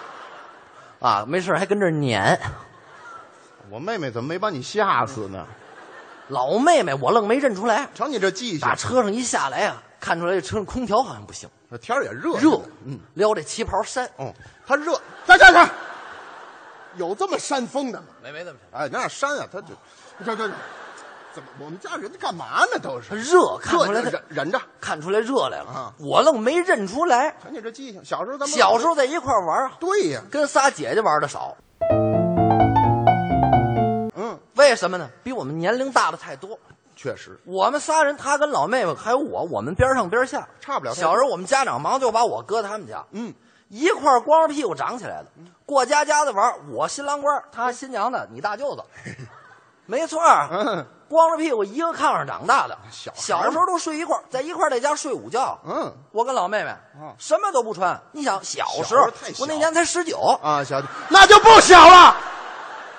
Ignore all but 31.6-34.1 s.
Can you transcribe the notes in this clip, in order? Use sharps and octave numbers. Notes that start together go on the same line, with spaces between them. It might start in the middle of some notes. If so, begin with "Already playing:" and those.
E5
A2 D#5
F3 E5
A2 F5
G5
A1 F#5
A5
A#2 G#5
F3 F#5
C2 F5
G5
A#2 F#5
A3 F5